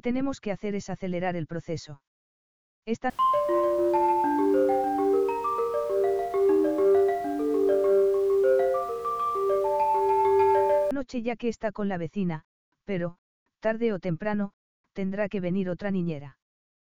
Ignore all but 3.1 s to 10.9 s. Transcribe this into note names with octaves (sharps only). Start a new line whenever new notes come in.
C6
D5
F4
D5
F4
A5
A5
D4
G4
C5
G5
D4
G4
A#4
A#5
D6
A#4
D5
G4
F5
F5
G4
D#4
D5
G4
F5
F5
D4
A4
G4
D5
G4
G4
G4
G4
C5
F5
D6
A#4
D6
D6
G4
D5
A5
A5
G4
A5
G4
A5
D5
D5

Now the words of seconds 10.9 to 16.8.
noche ya que está con la vecina, pero, tarde o temprano, tendrá que venir otra niñera.